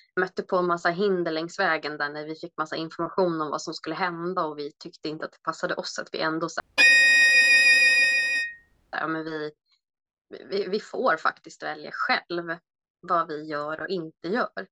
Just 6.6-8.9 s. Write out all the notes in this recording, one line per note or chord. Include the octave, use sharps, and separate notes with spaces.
A#6 D#7